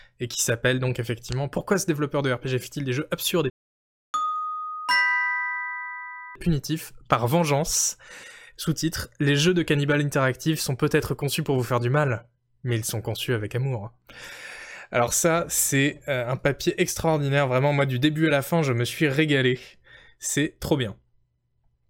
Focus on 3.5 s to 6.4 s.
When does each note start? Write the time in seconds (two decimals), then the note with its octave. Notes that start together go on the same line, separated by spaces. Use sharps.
4.14 D#6
4.89 B5 G6 B6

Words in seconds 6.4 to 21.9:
punitifs par vengeance? Sous-titre Les jeux de cannibal interactifs sont peut-être conçus pour vous faire du mal, mais ils sont conçus avec amour. Alors ça, c'est un papier extraordinaire, vraiment moi du début à la fin, je me suis régalé. C'est trop bien.